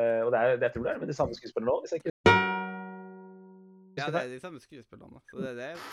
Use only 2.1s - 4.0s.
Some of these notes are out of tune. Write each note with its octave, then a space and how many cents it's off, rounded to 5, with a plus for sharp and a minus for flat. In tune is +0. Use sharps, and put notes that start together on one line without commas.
F#3 +35 A#4 +30 F#5 +0